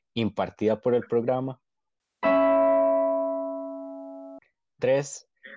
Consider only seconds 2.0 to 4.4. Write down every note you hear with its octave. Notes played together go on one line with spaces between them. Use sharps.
C#4 E5 B5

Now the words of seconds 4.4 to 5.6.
Tres,